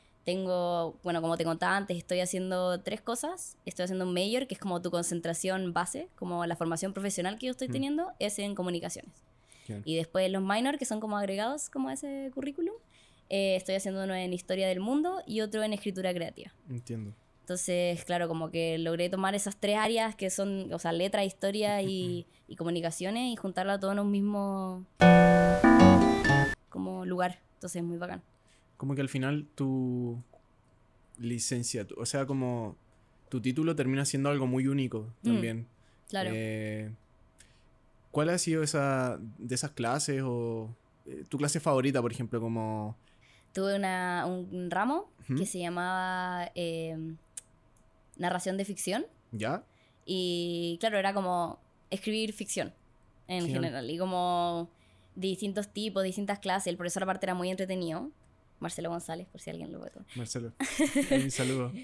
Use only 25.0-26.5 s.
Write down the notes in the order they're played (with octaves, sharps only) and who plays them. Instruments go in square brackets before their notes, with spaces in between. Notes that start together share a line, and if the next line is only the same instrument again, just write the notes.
[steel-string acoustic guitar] F3 [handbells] B4 D5 F#5
[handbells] A#3 C4 E4
[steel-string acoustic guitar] F#2 C#5 F#5
G4
[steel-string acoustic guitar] C#3 D#4 [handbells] A6